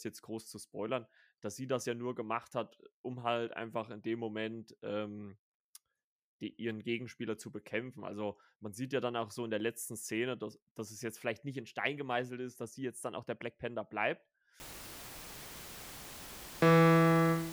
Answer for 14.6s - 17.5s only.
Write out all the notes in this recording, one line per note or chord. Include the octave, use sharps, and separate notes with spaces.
E3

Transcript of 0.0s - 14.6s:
jetzt groß zu spoilern, dass sie das ja nur gemacht hat, um halt einfach in dem Moment ähm, die, ihren Gegenspieler zu bekämpfen. Also man sieht ja dann auch so in der letzten Szene, dass, dass es jetzt vielleicht nicht in Stein gemeißelt ist, dass sie jetzt dann auch der Black Panther bleibt.